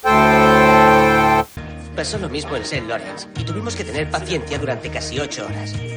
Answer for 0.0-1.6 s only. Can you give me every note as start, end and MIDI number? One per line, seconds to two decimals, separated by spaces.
0.05 1.40 38
0.05 1.40 45
0.05 1.40 69
0.05 1.40 72
0.05 1.40 79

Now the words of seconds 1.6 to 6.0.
Pasó lo mismo en St. Lawrence y tuvimos que tener paciencia durante casi ocho horas.